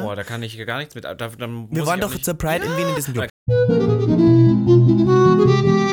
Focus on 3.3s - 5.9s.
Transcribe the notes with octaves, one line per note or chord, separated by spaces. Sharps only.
A#2 B4
F3 A#3 C#4 A#4
G4
A#2 G#4
G4
F3 A#3 C#4 D#4
E4
B2
G#3 C4
B2 F4
G#3 C4 E4
E4
C3 F#4
E3 G#3 B3
G#4
C3 G4
E3 G#3 B3 G4